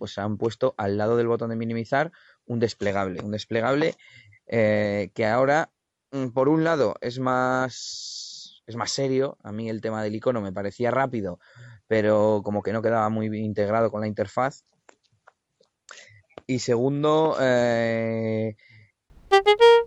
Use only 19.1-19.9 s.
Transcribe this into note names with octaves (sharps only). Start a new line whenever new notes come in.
G4
G#4
A#4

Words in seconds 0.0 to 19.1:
pues han puesto al lado del botón de minimizar un desplegable. Un desplegable eh, que ahora, mm, por un lado, es más, es más serio. A mí el tema del icono me parecía rápido, pero como que no quedaba muy integrado con la interfaz. Y segundo, eh,